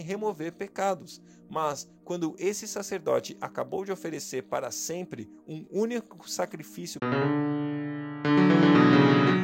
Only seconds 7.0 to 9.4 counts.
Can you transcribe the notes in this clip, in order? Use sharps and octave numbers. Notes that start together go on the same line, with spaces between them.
B2
C#3
D3
D3
F#3
E3
D3
B2
C#3
F#3
F#3